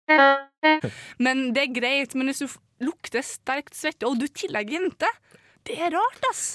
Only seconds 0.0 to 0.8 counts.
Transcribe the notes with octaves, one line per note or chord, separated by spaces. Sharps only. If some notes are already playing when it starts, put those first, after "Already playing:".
D#4
C#4
D#4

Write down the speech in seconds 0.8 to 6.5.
Men det er greit. Men hvis du lukter sterkt svette, og du i tillegg jente, det er rart, ass.